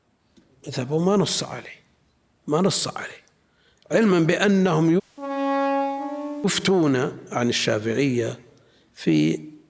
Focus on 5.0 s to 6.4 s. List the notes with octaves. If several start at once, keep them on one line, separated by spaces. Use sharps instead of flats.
C#4
D4